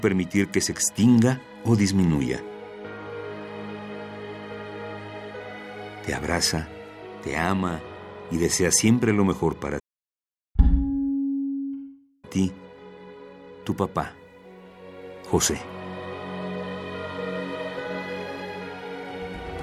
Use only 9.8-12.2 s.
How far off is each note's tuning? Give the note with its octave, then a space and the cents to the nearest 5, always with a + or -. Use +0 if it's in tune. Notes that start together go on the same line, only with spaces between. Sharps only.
C#4 -10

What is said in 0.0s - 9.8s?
permitir que se extinga o disminuya. Te abraza, te ama y desea siempre lo mejor para